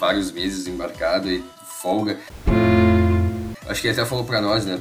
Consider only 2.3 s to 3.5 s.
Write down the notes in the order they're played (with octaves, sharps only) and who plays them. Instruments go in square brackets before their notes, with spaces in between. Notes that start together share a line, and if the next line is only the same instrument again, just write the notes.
[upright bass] F2 A3 [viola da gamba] A2 F4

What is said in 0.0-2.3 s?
vários meses embarcado e folga.